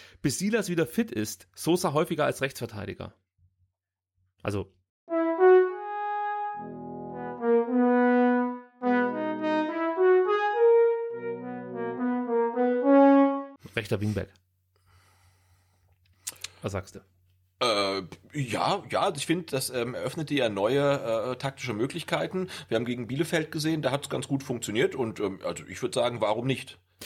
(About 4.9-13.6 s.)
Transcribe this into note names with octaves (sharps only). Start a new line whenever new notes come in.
E4
F#4
G#4
E2 B2 G#3
B3
A#3
B3
B2 G#3 B3
D#4
D#4
E4
F#4
G#4
A#4
B2 F#3 A#4
B3
A#3
B3
A#3
B3
C#4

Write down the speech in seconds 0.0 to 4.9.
bis Silas wieder fit ist, Sosa häufiger als Rechtsverteidiger. Also,